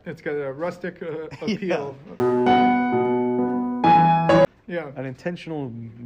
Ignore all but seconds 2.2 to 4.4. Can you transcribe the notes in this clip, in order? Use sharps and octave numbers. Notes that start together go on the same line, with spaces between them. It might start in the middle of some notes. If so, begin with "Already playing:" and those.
Already playing: B2
B3 F#5
B2
B3
E3 G#5
E3 C#5